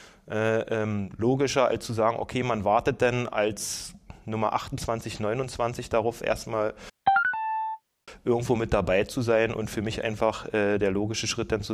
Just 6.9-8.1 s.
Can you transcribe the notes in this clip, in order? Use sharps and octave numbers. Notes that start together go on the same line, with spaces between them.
G5
F6
F#6
A5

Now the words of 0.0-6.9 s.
Äh, ähm, logischer als zu sagen, okay, man wartet dann als Nummer 28, 29 darauf erstmal